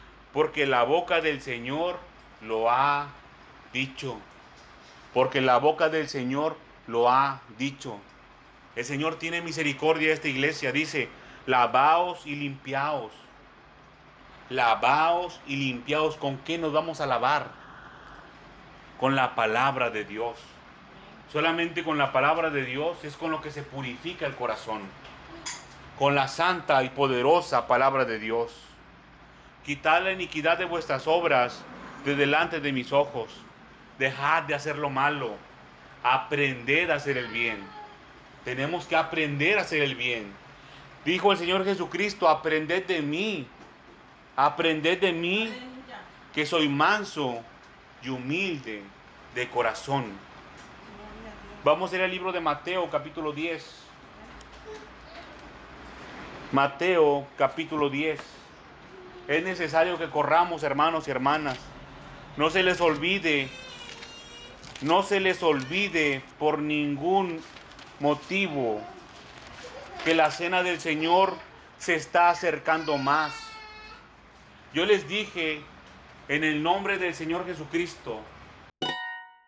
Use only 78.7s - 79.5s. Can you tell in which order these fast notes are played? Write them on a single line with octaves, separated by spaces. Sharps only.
F#5 B5 A#5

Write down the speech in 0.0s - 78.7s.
porque la boca del Señor lo ha dicho. Porque la boca del Señor lo ha dicho. El Señor tiene misericordia de esta iglesia. Dice, lavaos y limpiaos. Lavaos y limpiaos. ¿Con qué nos vamos a lavar? Con la palabra de Dios. Solamente con la palabra de Dios es con lo que se purifica el corazón. Con la santa y poderosa palabra de Dios. Quitad la iniquidad de vuestras obras de delante de mis ojos. Dejad de hacer lo malo. Aprended a hacer el bien. Tenemos que aprender a hacer el bien. Dijo el Señor Jesucristo, aprended de mí. Aprended de mí que soy manso y humilde de corazón. Vamos a ir al libro de Mateo capítulo 10. Mateo capítulo 10. Es necesario que corramos, hermanos y hermanas. No se les olvide, no se les olvide por ningún motivo que la cena del Señor se está acercando más. Yo les dije en el nombre del Señor Jesucristo